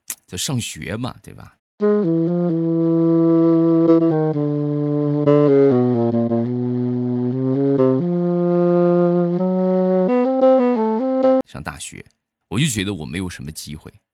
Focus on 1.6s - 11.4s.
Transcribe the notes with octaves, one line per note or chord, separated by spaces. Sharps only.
G#3
E3
F3
E3
E3
E3
D#3
D3
D3
C#3
B2
A#2
A#2
A#2
B2
C3
C#3
C3
F3
F#3
B3
C4
C4
B3
A3
C4
C4